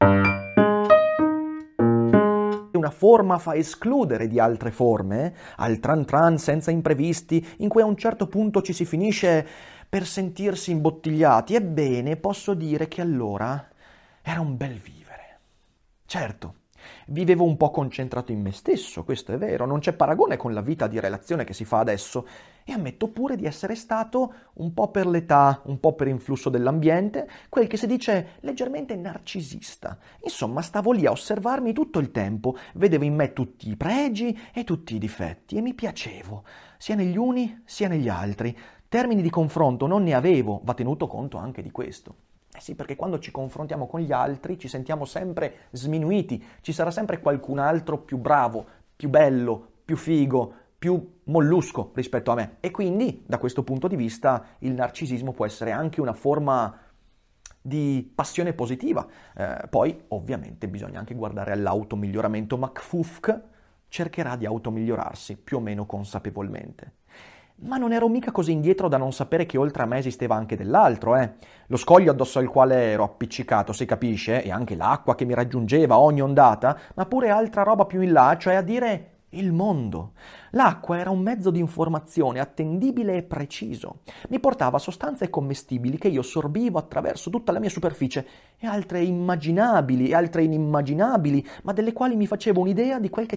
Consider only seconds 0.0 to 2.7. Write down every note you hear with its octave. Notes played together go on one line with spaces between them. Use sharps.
G2
D7
G#3
D#5
D#4
A#2
G#3